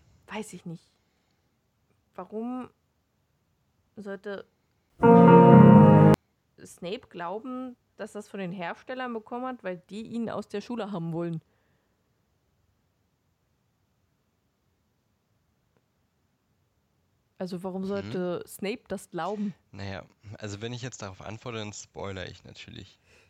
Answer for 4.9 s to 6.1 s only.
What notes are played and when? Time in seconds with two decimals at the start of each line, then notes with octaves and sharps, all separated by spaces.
5.03 C#3 F3 A#3
5.27 A#3
5.52 G#2
5.75 G#2 D#3 G#3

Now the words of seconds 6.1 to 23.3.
Snape glauben, dass das von den Herstellern bekommen hat, weil die ihn aus der Schule haben wollen? Also warum sollte mhm. Snape das glauben? Naja, also wenn ich jetzt darauf antworte, dann spoilere ich natürlich.